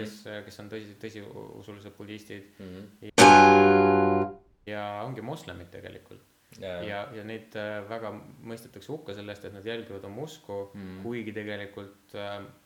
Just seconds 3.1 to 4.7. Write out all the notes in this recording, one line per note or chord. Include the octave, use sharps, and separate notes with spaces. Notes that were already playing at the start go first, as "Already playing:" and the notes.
G2 F#3 F4 G#4 G#5